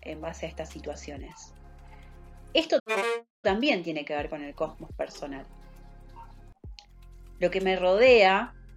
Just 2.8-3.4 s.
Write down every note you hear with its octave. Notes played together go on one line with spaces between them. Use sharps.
A3
G3
A#3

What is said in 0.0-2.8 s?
en base a estas situaciones. Esto